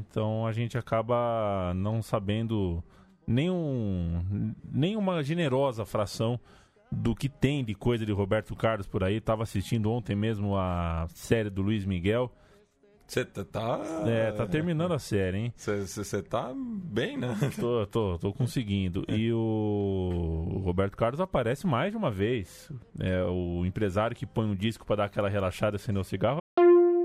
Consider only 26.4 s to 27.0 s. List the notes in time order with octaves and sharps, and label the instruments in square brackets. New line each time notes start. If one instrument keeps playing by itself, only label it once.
[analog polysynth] F4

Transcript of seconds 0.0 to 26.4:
então a gente acaba não sabendo nenhum, nenhuma generosa fração do que tem de coisa de Roberto Carlos por aí. Estava assistindo ontem mesmo a série do Luiz Miguel. Você tá, tá. É, tá terminando a série, hein? Você tá bem, né? Tô, tô, tô conseguindo. E o Roberto Carlos aparece mais de uma vez. É, o empresário que põe um disco para dar aquela relaxada sem o cigarro